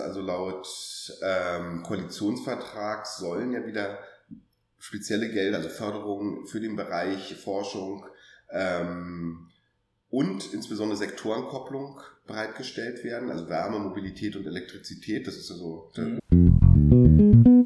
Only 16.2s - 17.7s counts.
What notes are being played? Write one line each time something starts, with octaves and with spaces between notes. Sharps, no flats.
F2
E1
F1
D2
B2
D#2
G#3
A#2
B3